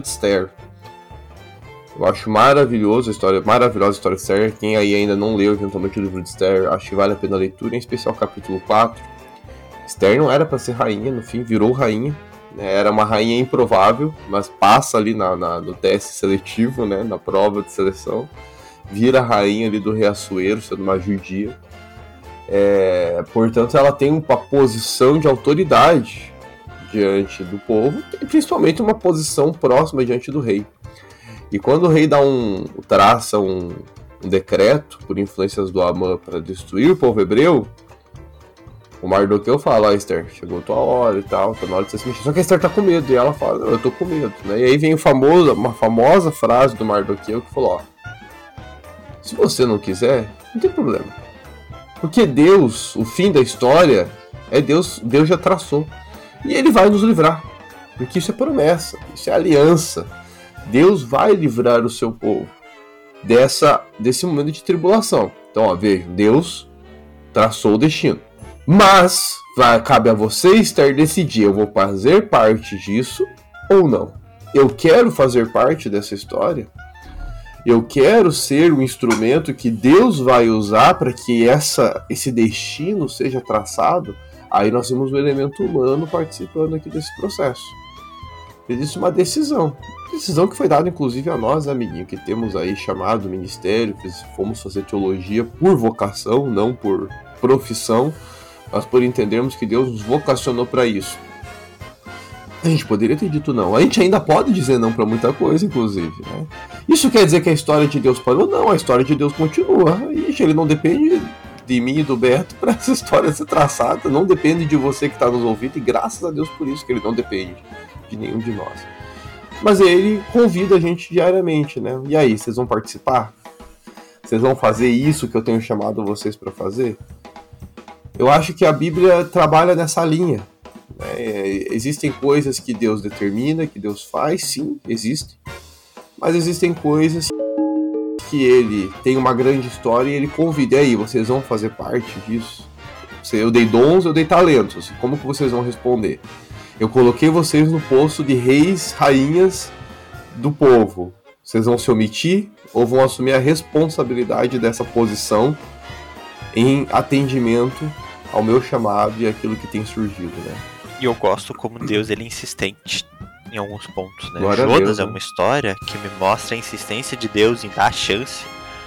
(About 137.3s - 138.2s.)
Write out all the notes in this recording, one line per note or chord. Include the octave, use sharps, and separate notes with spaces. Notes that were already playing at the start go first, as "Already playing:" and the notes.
Already playing: D#4 A4
C#5
D#4
D#4
A4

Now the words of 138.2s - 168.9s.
que ele tem uma grande história e ele convida. E aí, vocês vão fazer parte disso? Eu dei dons, eu dei talentos. Como que vocês vão responder? Eu coloquei vocês no posto de reis, rainhas do povo. Vocês vão se omitir ou vão assumir a responsabilidade dessa posição em atendimento ao meu chamado e aquilo que tem surgido, né? E eu gosto como Deus ele é insistente em alguns pontos, né? Glória Jonas Deus, é né? uma história que me mostra a insistência de Deus em dar a chance